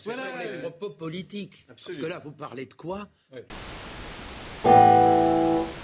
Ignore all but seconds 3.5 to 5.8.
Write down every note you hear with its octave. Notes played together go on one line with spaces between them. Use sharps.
A2 E3 B3 G4